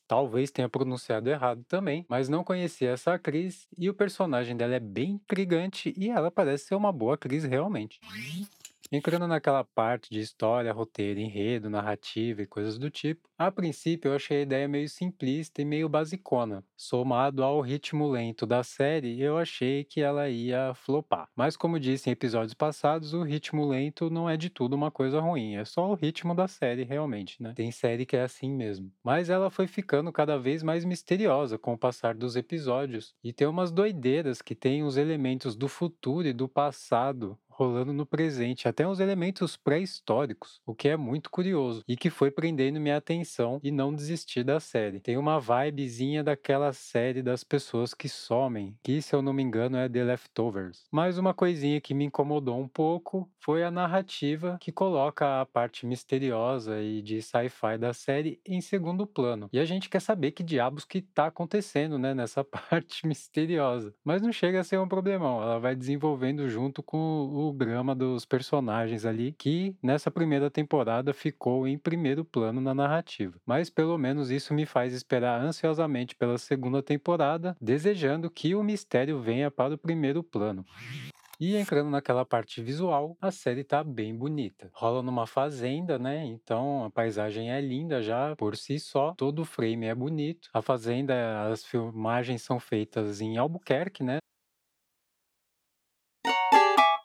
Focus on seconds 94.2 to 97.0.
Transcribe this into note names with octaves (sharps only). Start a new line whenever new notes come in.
C#5 F#5 A#5
G4 G#4 D5 A5
E5 G#5 C#6 D6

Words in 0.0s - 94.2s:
Talvez tenha pronunciado errado também, mas não conhecia essa atriz e o personagem dela é bem intrigante e ela parece ser uma boa atriz realmente. Entrando naquela parte de história, roteiro, enredo, narrativa e coisas do tipo, a princípio eu achei a ideia meio simplista e meio basicona. Somado ao ritmo lento da série, eu achei que ela ia flopar. Mas como disse em episódios passados, o ritmo lento não é de tudo uma coisa ruim, é só o ritmo da série realmente, né? Tem série que é assim mesmo. Mas ela foi ficando cada vez mais misteriosa com o passar dos episódios e tem umas doideiras que tem os elementos do futuro e do passado rolando no presente, até uns elementos pré-históricos, o que é muito curioso e que foi prendendo minha atenção e não desistir da série. Tem uma vibezinha daquela série das pessoas que somem, que se eu não me engano é The Leftovers. Mas uma coisinha que me incomodou um pouco foi a narrativa que coloca a parte misteriosa e de sci-fi da série em segundo plano. E a gente quer saber que diabos que tá acontecendo, né, nessa parte misteriosa. Mas não chega a ser um problemão, ela vai desenvolvendo junto com o o drama dos personagens ali, que nessa primeira temporada ficou em primeiro plano na narrativa. Mas pelo menos isso me faz esperar ansiosamente pela segunda temporada, desejando que o mistério venha para o primeiro plano. E entrando naquela parte visual, a série tá bem bonita. Rola numa fazenda, né? Então a paisagem é linda já por si só. Todo o frame é bonito. A fazenda, as filmagens são feitas em Albuquerque, né?